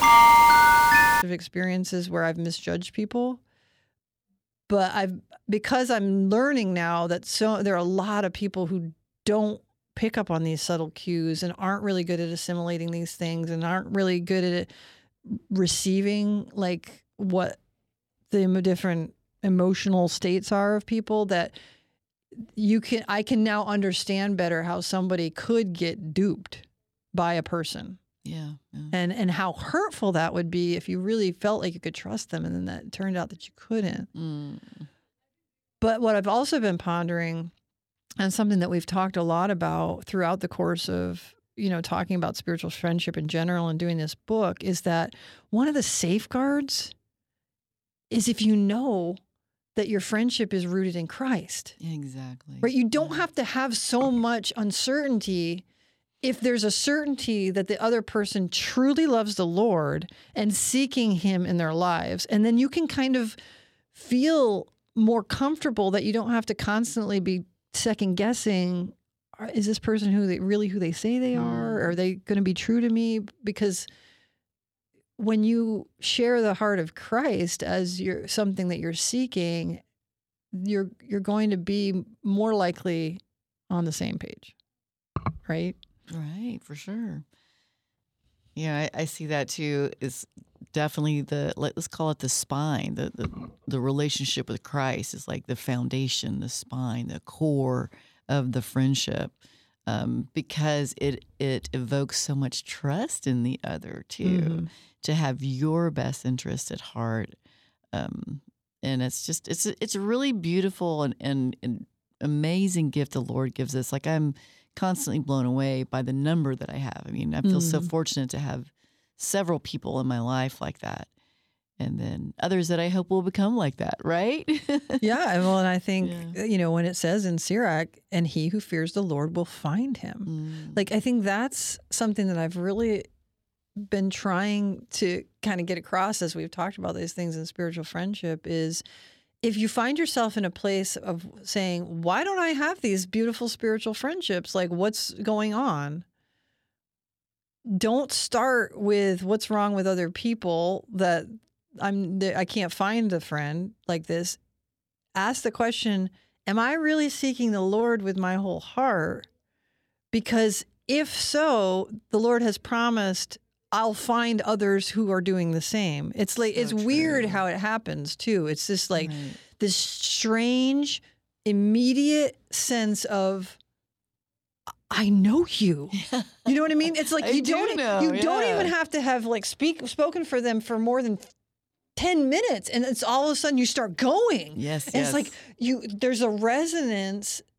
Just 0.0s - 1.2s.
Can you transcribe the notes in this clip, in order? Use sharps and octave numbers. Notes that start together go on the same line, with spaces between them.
A#5 D6 C7
F#6
A6 D#7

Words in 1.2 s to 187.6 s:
of experiences where I've misjudged people. But I've because I'm learning now that so there are a lot of people who don't pick up on these subtle cues and aren't really good at assimilating these things and aren't really good at receiving like what the different emotional states are of people that you can I can now understand better how somebody could get duped by a person yeah, yeah. and and how hurtful that would be if you really felt like you could trust them and then that turned out that you couldn't. Mm. But what I've also been pondering and something that we've talked a lot about throughout the course of you know talking about spiritual friendship in general and doing this book is that one of the safeguards is if you know that your friendship is rooted in Christ. Exactly. Right? You don't Yeah. have to have so much uncertainty if there's a certainty that the other person truly loves the Lord and seeking Him in their lives. And then you can kind of feel more comfortable that you don't have to constantly be second guessing uh, is this person who they really who they say they mm-hmm. are? Are they going to be true to me? Because when you share the heart of Christ as you're something that you're seeking you're you're going to be more likely on the same page. Right Right, for sure. Yeah, I, I see that too. Is definitely the let- let's call it the spine. The, the the relationship with Christ is like the foundation, the spine, the core of the friendship, um, because it it evokes so much trust in the other too. Mhm. To have your best interest at heart, um, and it's just it's it's a really beautiful and, and and amazing gift the Lord gives us. Like I'm constantly blown away by the number that I have. I mean, I feel so Mhm. fortunate to have several people in my life like that. And then others that I hope will become like that, right? yeah and well and i think Yeah. you know when it says in sirach and he who fears the lord will find him Mm, like i think that's something that i've really been trying to kind of get across as we've talked about these things in spiritual friendship is if you find yourself in a place of saying why don't i have these beautiful spiritual friendships? Like what's going on? Don't start with what's wrong with other people that i'm i can't find a friend like this. Ask the question am i really seeking the lord with my whole heart? Because if so the lord has promised i'll find others who are doing the same it's like So it's weird how it happens too it's just like right. this strange immediate sense of I know you. You know what I mean? It's like you do don't know, you don't even have to have like speak spoken for them for more than 10 minutes and it's all of a sudden you start going. Yes, And yes. it's like you there's a resonance